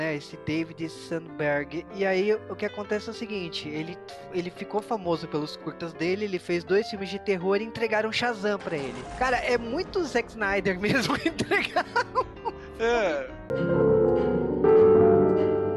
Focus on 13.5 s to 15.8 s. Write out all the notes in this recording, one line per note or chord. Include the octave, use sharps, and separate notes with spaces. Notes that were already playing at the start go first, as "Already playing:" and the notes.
Already playing: C#2 A#4 C5
F3
C5
C#2 A4 B4
C#2
B3 G#4 A#4
F#3
F#3
D4
F#3 G4 A4
G2
G2
D3
D#4
D#4
D#4